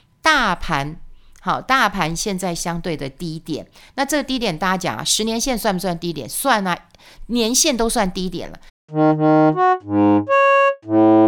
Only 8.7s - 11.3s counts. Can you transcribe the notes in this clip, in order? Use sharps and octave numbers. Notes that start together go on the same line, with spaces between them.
D#3
D#3
F#4
G#2
C#5
A2